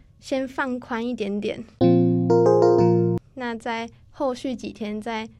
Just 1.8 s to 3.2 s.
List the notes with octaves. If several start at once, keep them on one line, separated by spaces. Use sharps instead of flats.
A#2 F3 C4 F4
F4 A#4
G#4 C5
F4 A#4
A#2 F3 F4 A#4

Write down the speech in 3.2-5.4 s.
那在后续几天再